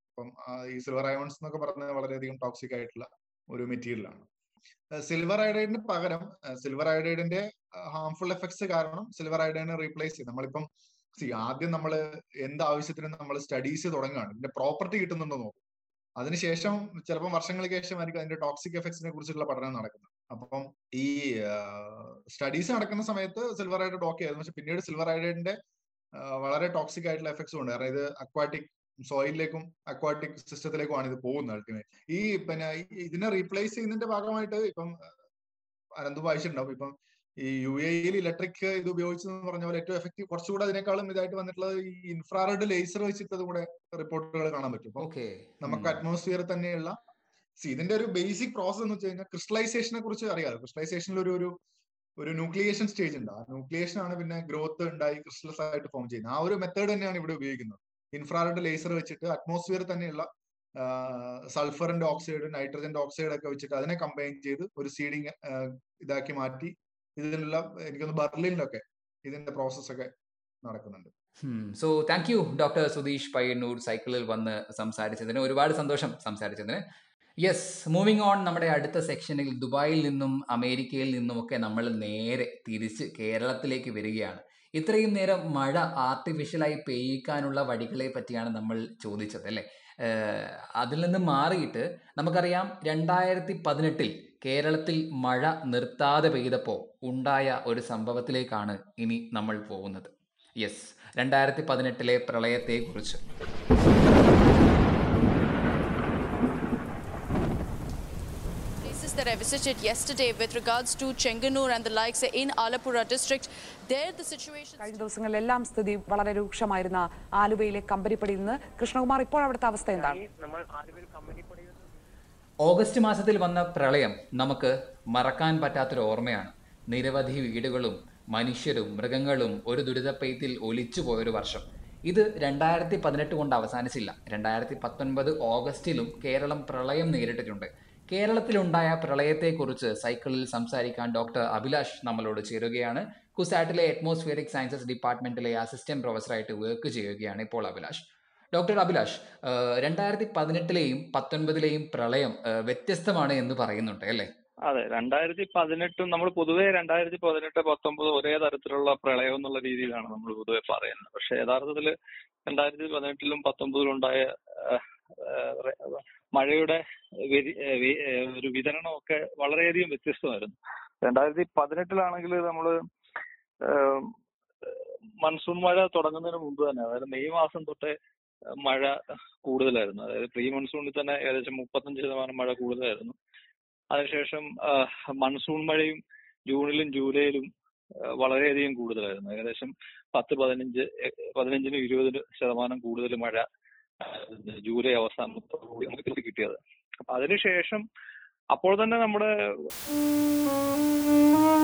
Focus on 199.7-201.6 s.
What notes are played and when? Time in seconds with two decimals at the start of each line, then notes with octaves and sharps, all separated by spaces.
199.88 D4
200.45 C#4
200.75 D4
201.04 D4
201.33 D#4